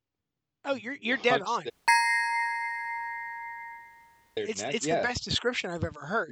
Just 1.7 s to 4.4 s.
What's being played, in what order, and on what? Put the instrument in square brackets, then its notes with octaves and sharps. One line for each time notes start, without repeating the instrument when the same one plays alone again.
[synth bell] A#5 G#6 A#6 C7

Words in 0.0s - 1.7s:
Oh, you're you're dead on.